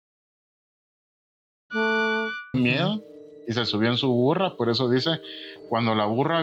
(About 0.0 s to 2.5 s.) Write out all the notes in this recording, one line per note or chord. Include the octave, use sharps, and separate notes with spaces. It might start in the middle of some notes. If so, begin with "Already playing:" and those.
A3 D6 F#6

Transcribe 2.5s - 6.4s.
miedo y se subió en su burra, por eso dice, cuando la burra